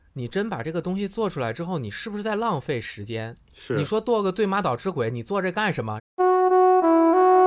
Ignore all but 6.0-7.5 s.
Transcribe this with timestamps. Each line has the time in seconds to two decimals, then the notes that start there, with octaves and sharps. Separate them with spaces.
6.19 F#4
6.50 F#4
6.82 E4
7.13 F#4